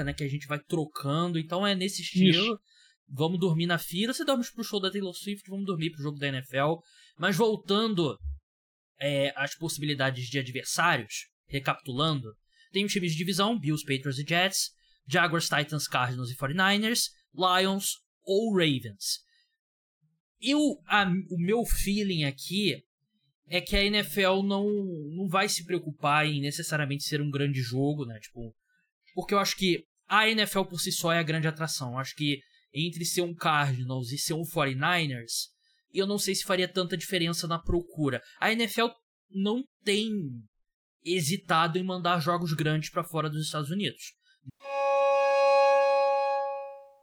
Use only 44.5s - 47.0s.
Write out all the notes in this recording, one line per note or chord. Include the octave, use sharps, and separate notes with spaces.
C#5 G#5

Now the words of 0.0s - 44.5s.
né? Que a gente vai trocando. Então é nesse estilo. Isso. Vamos dormir na fila. Você dorme pro show da Taylor Swift, vamos dormir pro jogo da NFL. Mas voltando é, às possibilidades de adversários, recapitulando, tem um time de divisão, Bills, Patriots e Jets, Jaguars, Titans, Cardinals e 49ers, Lions ou Ravens. Eu, a, o meu feeling aqui é que a NFL não, não vai se preocupar em necessariamente ser um grande jogo, né? Tipo, porque eu acho que a NFL por si só é a grande atração. Eu acho que entre ser um Cardinals e ser um 49ers, eu não sei se faria tanta diferença na procura. A NFL não tem hesitado em mandar jogos grandes para fora dos Estados Unidos. A